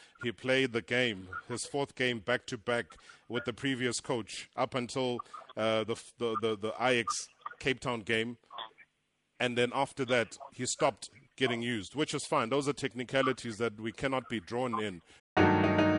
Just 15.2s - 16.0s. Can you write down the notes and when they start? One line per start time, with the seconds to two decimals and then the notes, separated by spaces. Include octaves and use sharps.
15.37 G2 D#3 F#3 A3 D#4 F#4
15.64 D#4
15.78 D#4